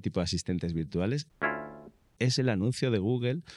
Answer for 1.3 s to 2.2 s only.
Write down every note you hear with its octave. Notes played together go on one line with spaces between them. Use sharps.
D2 C#4 E4 F4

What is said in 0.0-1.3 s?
tipo de asistentes virtuales